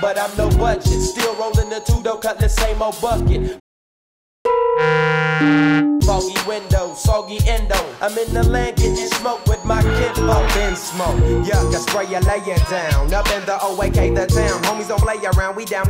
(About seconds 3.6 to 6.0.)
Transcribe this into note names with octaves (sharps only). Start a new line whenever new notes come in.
A#4 B4 B5
D#3
D4